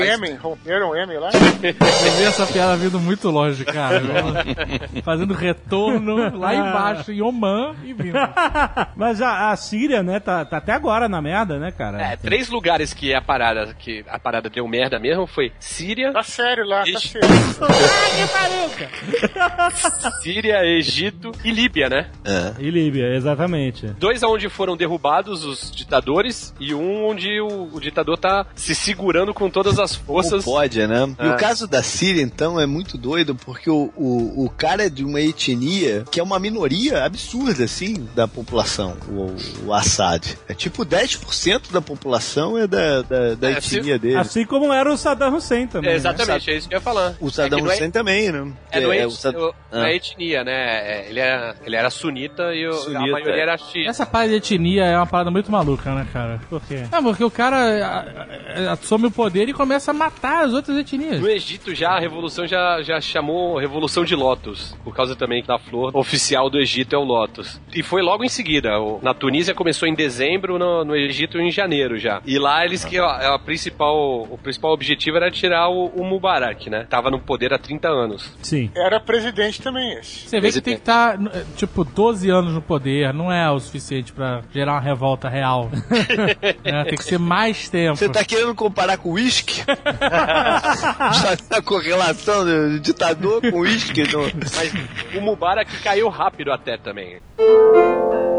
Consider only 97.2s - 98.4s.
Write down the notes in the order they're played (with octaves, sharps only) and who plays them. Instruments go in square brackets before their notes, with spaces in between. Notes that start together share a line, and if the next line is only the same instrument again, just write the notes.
[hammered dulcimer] A3 [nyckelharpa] A4
[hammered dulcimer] B3
A3
F3
[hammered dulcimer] D3 [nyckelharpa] F4
[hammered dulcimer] C3
C3